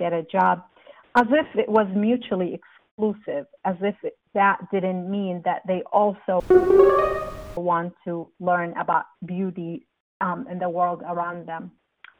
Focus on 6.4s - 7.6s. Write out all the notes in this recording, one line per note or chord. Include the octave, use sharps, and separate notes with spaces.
F#4
G4
C#5
D5
D#5